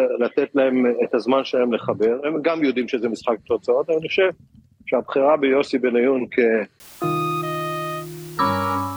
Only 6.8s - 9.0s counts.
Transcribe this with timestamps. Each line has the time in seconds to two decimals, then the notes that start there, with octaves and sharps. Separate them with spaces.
7.02 C2 D#3 F4 D#6
7.43 D#5
8.39 G2 C#4 A#4 B5 D6 E6